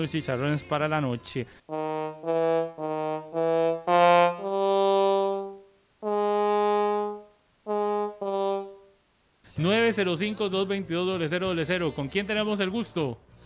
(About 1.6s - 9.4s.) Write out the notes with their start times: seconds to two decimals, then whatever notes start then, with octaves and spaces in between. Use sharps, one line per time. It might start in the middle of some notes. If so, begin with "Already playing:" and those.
1.71 D#3
2.25 E3
2.79 D#3
3.34 E3
3.88 F3
4.41 G3
6.04 G#3
7.68 G#3
8.22 G3